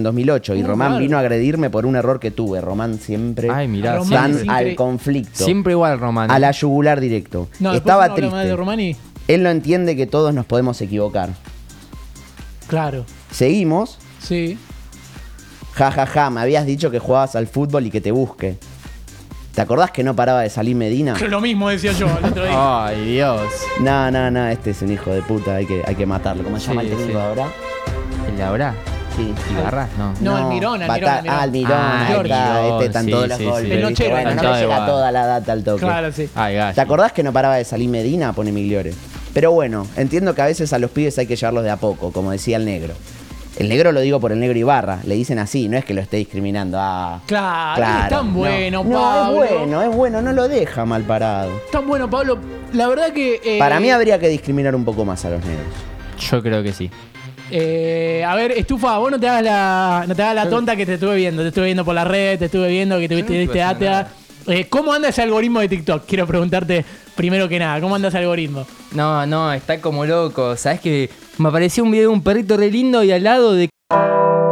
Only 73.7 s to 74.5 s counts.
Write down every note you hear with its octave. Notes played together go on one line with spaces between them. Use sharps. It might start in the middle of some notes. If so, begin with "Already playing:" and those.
E3 G3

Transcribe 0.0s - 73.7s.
2008 y Román vino a agredirme por un error que tuve. Román siempre Ay, mirá, Román tan siempre- al conflicto, Siempre igual, Román. a la yugular directo. No, después Estaba más triste. de Romani. Él no entiende que todos nos podemos equivocar. Claro. Seguimos. Sí. Ja, ja, ja, me habías dicho que jugabas al fútbol y que te busque. ¿Te acordás que no paraba de salir Medina? Lo mismo decía yo el otro día. Ay, Dios. No, no, no, este es un hijo de puta, hay que, hay que matarlo. ¿Cómo se Sí, llama el técnico sí. ahora? ¿El de ahora? Sí. ¿Ibarra? No. No, Almirón, Almirón, Bata- Almirón. Ah, Almirón, Ah, ahí está, Almirón, este están sí, todos los sí, golpes. sí. El ¿viste? nochero, Bueno, no me nochero. llega toda la data al toque. Claro, sí. Ay, gallo. ¿Te acordás que no paraba de salir Medina? Pone Migliore. Pero bueno, entiendo que a veces a los pibes hay que llevarlos de a poco, como decía el negro. El negro lo digo por el negro Ibarra, le dicen así, no es que lo esté discriminando. Ah, Claro, es tan no. bueno, no, Pablo. es bueno, es bueno, no lo deja mal parado. Tan bueno, Pablo. La verdad que. eh, Para mí habría que discriminar un poco más a los negros. Yo creo que sí. eh, a ver, Estufa, vos no te hagas la, no te hagas la tonta que te estuve viendo. Te estuve viendo por la red, te estuve viendo que tuviste no diste data. Eh, ¿Cómo anda ese algoritmo de TikTok? Quiero preguntarte primero que nada. ¿Cómo anda ese algoritmo? No, no, está como loco. ¿Sabes que Me apareció un video de un perrito re lindo y al lado de